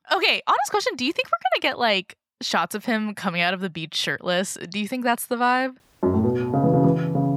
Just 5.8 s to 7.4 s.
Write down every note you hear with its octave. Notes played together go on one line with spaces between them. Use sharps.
F#2
A2
B2
C#3
E3
C#3
E3
C#3